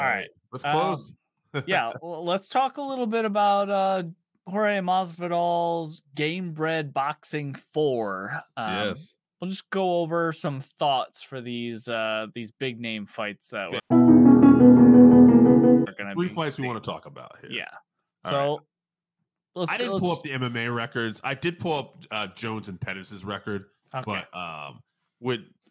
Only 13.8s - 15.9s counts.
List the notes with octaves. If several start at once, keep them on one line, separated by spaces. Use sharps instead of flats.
B2 E4
E2 D#4
E1 C#4
E1 C#4
B2 B3
E2 A#3
E1 B3
E1 B3
E3 A#3
C#3 B3
B3